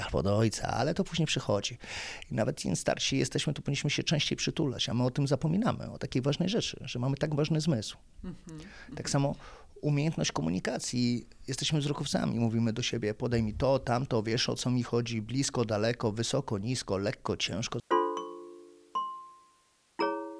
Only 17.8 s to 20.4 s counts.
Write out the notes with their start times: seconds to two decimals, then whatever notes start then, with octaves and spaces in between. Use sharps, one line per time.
17.91 D4 F4 A4 C5 C6
18.17 C#6
18.95 C6
19.99 E4 G#4 C#5 A#5